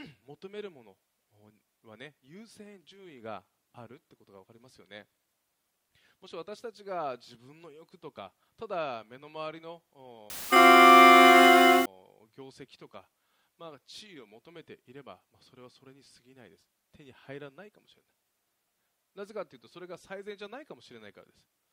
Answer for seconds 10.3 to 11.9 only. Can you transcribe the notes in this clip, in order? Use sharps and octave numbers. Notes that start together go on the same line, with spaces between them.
C4 F4 F#4 D6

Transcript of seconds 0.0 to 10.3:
求めるものはね優先順位があるってことが分かりますよね。もし私たちが自分の欲とかただ目の周りの